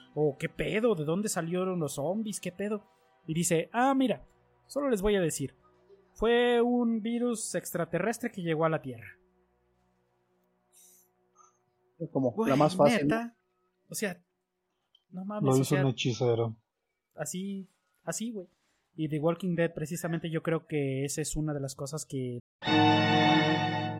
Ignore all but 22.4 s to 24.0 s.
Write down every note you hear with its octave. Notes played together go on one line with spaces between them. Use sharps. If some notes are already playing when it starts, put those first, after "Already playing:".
A2 D#3 F3 F#5 A5 A#6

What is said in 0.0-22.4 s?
¿O qué pedo? ¿De dónde salieron los zombies? ¿Qué pedo? Y dice, ah, mira, solo les voy a decir, fue un virus extraterrestre que llegó a la Tierra. Como la más fácil. O sea, no mames. Lo hizo un hechicero. Así, así, güey. Y The Walking Dead, precisamente, yo creo que esa es una de las cosas que